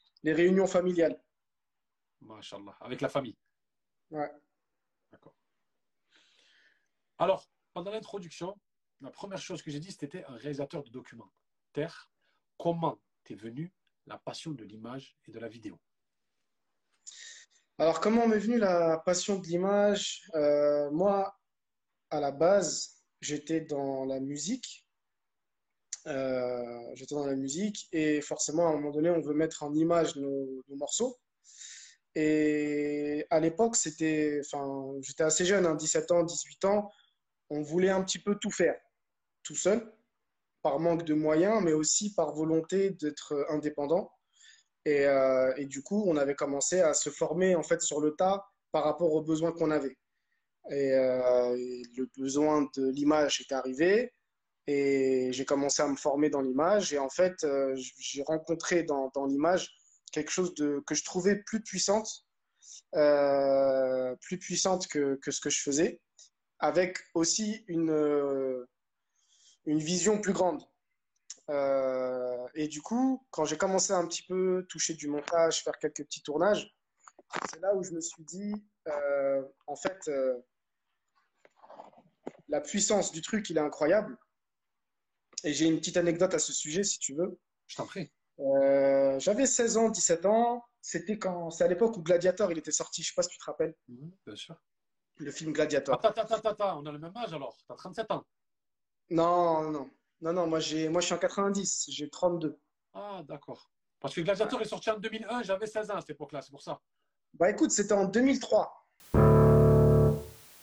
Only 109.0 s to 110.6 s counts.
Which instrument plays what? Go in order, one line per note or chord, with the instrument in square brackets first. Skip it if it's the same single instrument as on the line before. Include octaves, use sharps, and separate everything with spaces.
[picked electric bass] D2 A2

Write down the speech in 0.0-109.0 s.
les réunions familiales. Masha'Allah, avec la famille. Ouais. D'accord. Alors, pendant l'introduction, la première chose que j'ai dit, c'était un réalisateur de documentaire. Comment t'es venu la passion de l'image et de la vidéo Alors, comment m'est venue la passion de l'image euh, Moi, à la base, j'étais dans la musique. Euh, j'étais dans la musique et forcément, à un moment donné, on veut mettre en image nos, morceaux. Et à l'époque, c'était, enfin, j'étais assez jeune, 17 hein, ans, 18 ans. On voulait un petit peu tout faire, tout seul, par manque de moyens, mais aussi par volonté d'être indépendant. Et, euh, et, du coup, on avait commencé à se former en fait sur le tas par rapport aux besoins qu'on avait. Et, euh, le besoin de l'image est arrivé. Et j'ai commencé à me former dans l'image. Et en fait, euh, j'ai rencontré dans, l'image quelque chose de, que je trouvais plus puissante, euh, plus puissante que, ce que je faisais, avec aussi une, euh, une vision plus grande. Euh, et du coup, quand j'ai commencé à un petit peu toucher du montage, faire quelques petits tournages, c'est là où je me suis dit, euh, en fait, euh, la puissance du truc, il est incroyable. Et j'ai une petite anecdote à ce sujet, si tu veux. Je t'en prie. J'avais 16 ans, 17 ans. C'était quand, c'est à l'époque où Gladiator il était sorti. Je sais pas si tu te rappelles. Mmh, bien sûr. Le film Gladiator. Attends, attends, attends, attends. On a le même âge alors. T'as 37 ans. Non, non, non, non. Moi j'ai, moi je suis en 90. J'ai 32. Ah d'accord. Parce que Gladiator est sorti en 2001. J'avais 16 ans à cette époque-là. C'est pour ça. Bah écoute, c'était en 2003.